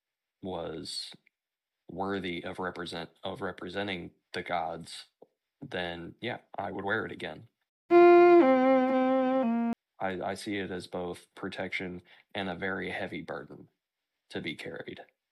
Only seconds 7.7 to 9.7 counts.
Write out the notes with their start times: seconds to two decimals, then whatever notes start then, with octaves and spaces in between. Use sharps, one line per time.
7.92 F4
8.42 C4
8.92 C4
9.43 A#3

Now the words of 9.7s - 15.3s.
I, I see it as both protection and a very heavy burden to be carried,